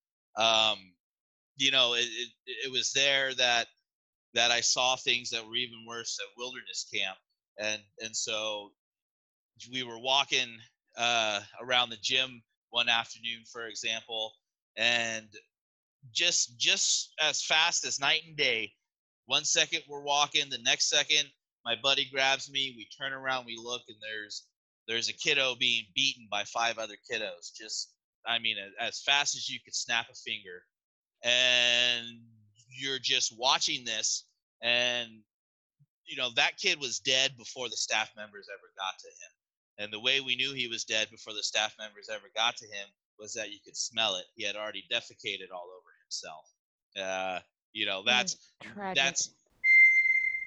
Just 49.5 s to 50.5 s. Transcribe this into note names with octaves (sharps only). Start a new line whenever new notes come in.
C7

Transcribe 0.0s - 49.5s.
Um, you know, it, it, it was there that that I saw things that were even worse at wilderness camp, and and so we were walking uh, around the gym one afternoon, for example, and just just as fast as night and day. One second we're walking, the next second my buddy grabs me. We turn around, we look, and there's there's a kiddo being beaten by five other kiddos. Just I mean, as fast as you could snap a finger, and you're just watching this and you know that kid was dead before the staff members ever got to him and the way we knew he was dead before the staff members ever got to him was that you could smell it. He had already defecated all over himself. Uh, you know that's that's